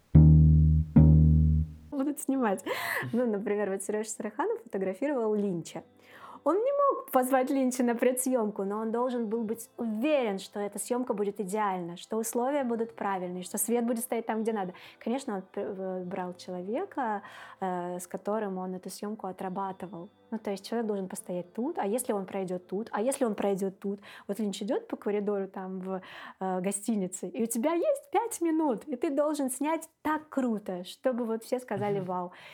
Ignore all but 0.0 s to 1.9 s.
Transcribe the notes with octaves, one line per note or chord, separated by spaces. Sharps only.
D#2 D#3 A#3 C#4
D#2 D#3 A#3 C#4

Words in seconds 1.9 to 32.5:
будут снимать. Ну, например, вот Сереж Сараханов фотографировал Линча. Он не мог позвать Линча на предсъемку, но он должен был быть уверен, что эта съемка будет идеальна, что условия будут правильные, что свет будет стоять там, где надо. Конечно, он брал человека, э, с которым он эту съемку отрабатывал. Ну, то есть человек должен постоять тут, а если он пройдет тут, а если он пройдет тут. Вот Линч идет по коридору там в э, гостинице, и у тебя есть пять минут, и ты должен снять так круто, чтобы вот все сказали «Вау!».